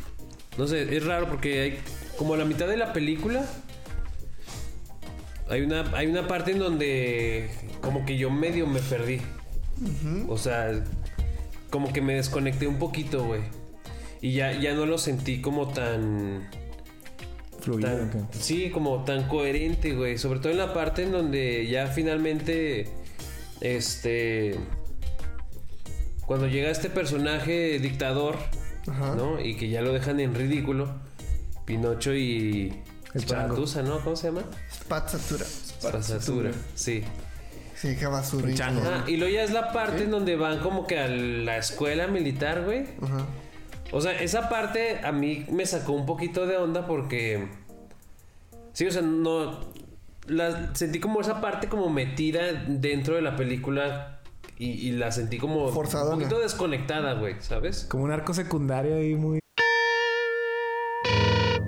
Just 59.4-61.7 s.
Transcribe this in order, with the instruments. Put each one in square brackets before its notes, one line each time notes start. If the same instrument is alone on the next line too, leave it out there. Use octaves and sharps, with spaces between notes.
[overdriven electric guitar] A#4 [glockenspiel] A6
[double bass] E2 G#2 [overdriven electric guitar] A#4 B4